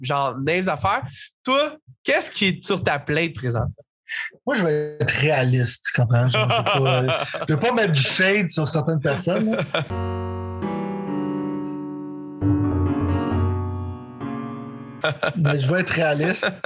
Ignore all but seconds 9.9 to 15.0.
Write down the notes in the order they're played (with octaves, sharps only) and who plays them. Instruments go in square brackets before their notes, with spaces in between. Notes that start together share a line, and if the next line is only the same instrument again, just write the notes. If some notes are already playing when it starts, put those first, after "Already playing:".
Already playing: [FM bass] F#2 [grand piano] F#3 A#3
[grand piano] E3 G3
D3 F#3
[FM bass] G2 [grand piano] D3 F#3
[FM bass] A#2
G2
[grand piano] B2 D3
[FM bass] F#2
[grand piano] A#2 C#3
[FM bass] F#2
[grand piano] F#3 A#3
[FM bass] F#2 [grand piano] B2
[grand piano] A#2 C#3